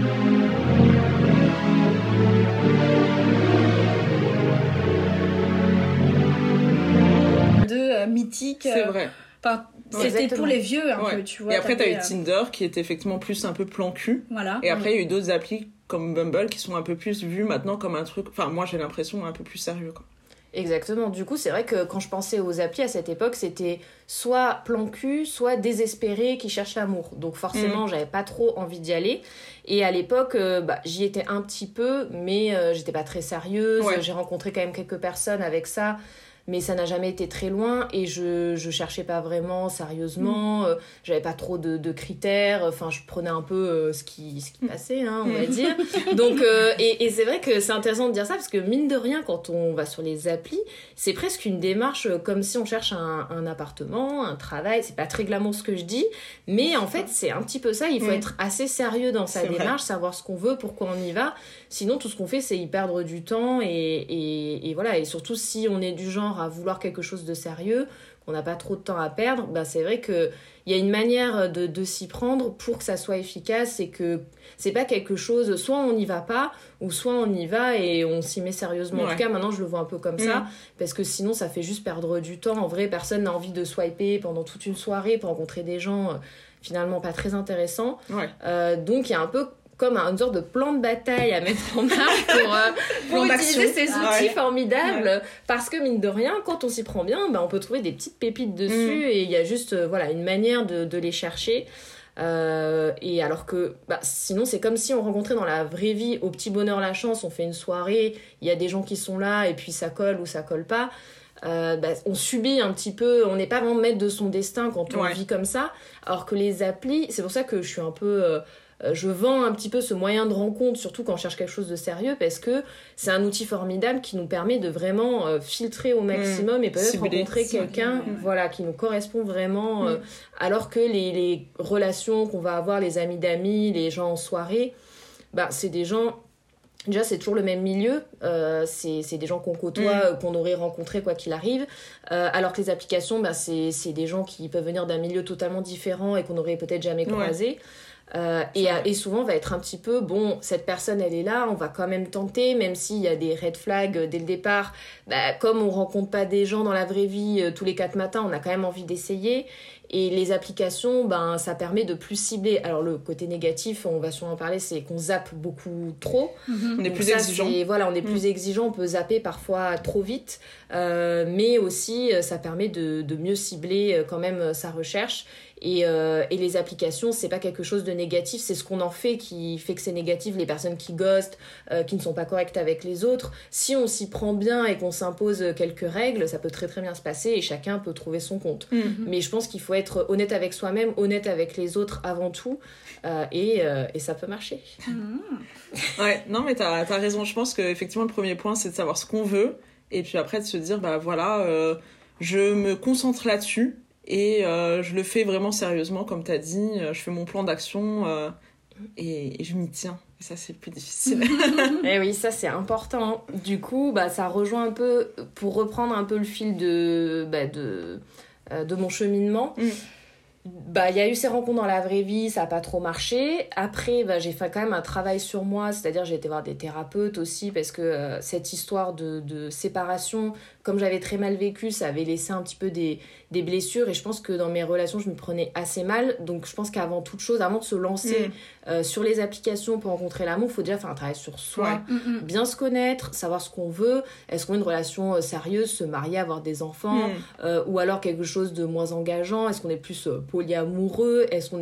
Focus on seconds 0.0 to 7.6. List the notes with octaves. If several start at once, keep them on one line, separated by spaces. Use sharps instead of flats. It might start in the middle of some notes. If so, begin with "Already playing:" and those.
Already playing: B2 G#3 C4
F2 C3 D#3 F#3 A#3
E3 G#3 C#4 E4
A2 F#3 A3
D3 G3 A#3 D4
A2 F3 A#3 D#4 F#4
C3 D#3 G#3
F#2 D#3 F#3 A3
F#2 C#3 F#3 A3
D3 G3 B3
F2 D3 F3 A#3 D4
A2 F3 G#3